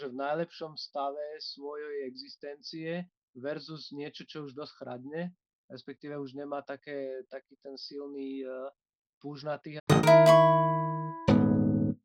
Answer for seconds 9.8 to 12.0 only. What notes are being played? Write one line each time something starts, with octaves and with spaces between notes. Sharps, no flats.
A1 G2 D3 D#5
D#3 E4 A#4
E4 B5 C#6
D#1 G#2 B3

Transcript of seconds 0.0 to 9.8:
že v najlepšom stave svojej existencie versus niečo, čo už dosť chradne, respektíve už nemá také, taký ten silný uh, púž na tých